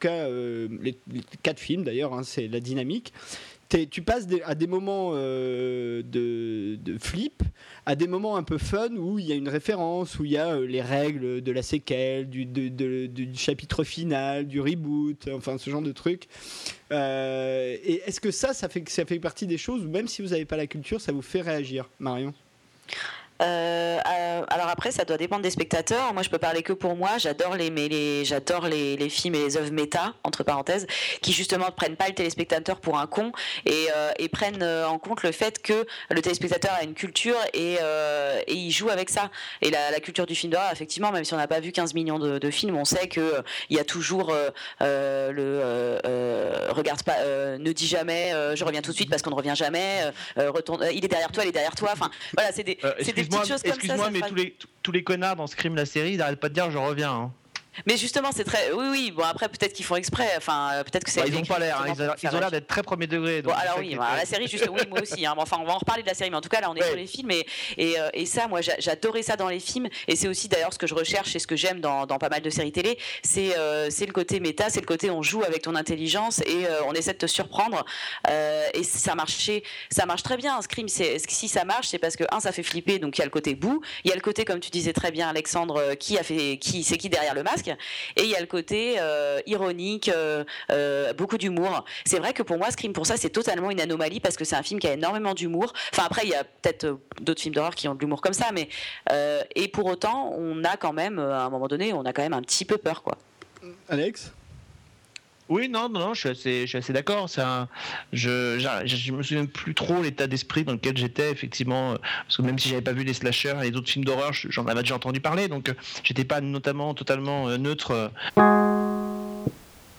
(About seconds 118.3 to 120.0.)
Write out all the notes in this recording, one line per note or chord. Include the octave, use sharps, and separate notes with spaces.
G#3 F#4 G#4